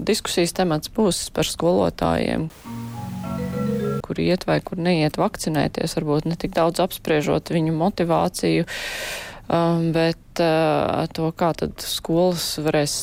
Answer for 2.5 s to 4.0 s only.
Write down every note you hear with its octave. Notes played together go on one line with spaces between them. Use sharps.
A#2 A#3 C#4
F#2 C#3 F#3 G#5
E2 C#3 F#3 A#3 C#4 E5
B4
C#3 G#3 B3 B4
A#4
C#3 G#4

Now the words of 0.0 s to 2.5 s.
diskusijas temats būs par skolotājiem,